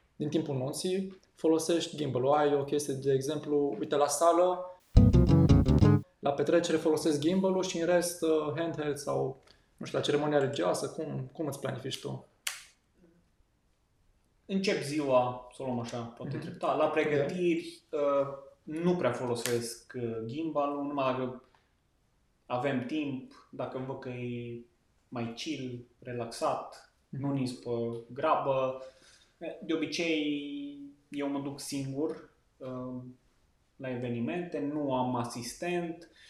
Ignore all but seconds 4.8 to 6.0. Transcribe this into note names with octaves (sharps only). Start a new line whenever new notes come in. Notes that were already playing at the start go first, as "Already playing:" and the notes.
B1 F#2 A2 B3
C2 B2 F3
F#2 C#3 E3
G#1 E2 A2 C#3
D2 C3
G#2 D3 E3 G#3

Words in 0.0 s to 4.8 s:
din timpul nunții, folosești gimbalul? Ai o chestie, de exemplu, uite, la sală,